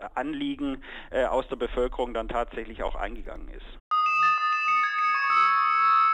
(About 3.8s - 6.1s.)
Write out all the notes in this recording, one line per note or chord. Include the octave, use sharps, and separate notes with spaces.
D#6
E7
A6
D#6
E7
C#7
G#6
C#7
C#6
E6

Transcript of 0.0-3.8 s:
Anliegen äh, aus der Bevölkerung dann tatsächlich auch eingegangen ist.